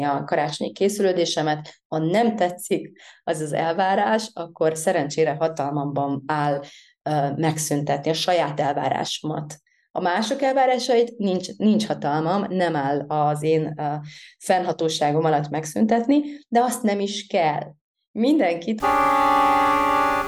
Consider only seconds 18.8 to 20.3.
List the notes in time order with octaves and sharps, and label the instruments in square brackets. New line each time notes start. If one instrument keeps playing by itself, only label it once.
[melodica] C#4 D4 G4 G#4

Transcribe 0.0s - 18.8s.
a karácsonyi készülődésemet. Ha nem tetszik az az elvárás, akkor szerencsére hatalmamban áll uh, megszüntetni a saját elvárásomat A mások elvárásait nincs, nincs hatalmam, nem áll az én fennhatóságom alatt megszüntetni, de azt nem is kell. Mindenkit